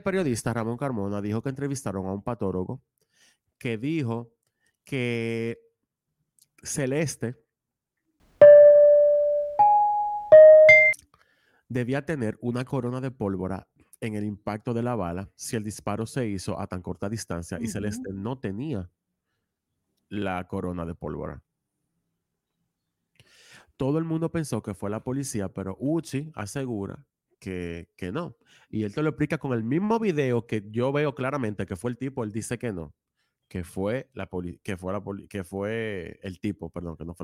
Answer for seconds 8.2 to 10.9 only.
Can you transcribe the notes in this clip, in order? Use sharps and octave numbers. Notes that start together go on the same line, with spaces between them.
D5
G#5
D#5
C7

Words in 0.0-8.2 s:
periodista, Ramón Carmona, dijo que entrevistaron a un patólogo que dijo que Celeste